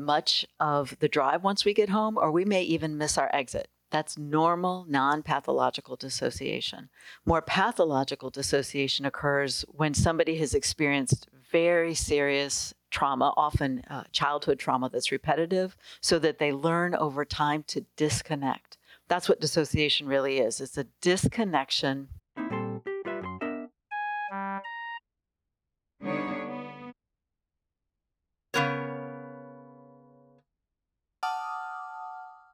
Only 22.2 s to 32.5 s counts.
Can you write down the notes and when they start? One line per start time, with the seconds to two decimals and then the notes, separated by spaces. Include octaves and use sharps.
22.37 A#3 C4 D#4 E4
22.50 A#2 G3 C4 A4 C6
22.87 G4
23.05 G3 F4 B4 E5
23.21 F#2 G#4 C6
23.41 B3 D4 A#4 D#5 E5
23.91 G#5
24.30 G3
24.64 A#5
26.02 D3 G3 B3 D4 D#4 C#5
26.44 B3
28.54 C#3 F3 B3 A#4 C#5
31.23 F#5 A5 D6 D#6 F6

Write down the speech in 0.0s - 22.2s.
much of the drive once we get home, or we may even miss our exit. That's normal, non pathological dissociation. More pathological dissociation occurs when somebody has experienced very serious trauma, often uh, childhood trauma that's repetitive, so that they learn over time to disconnect. That's what dissociation really is. It's a disconnection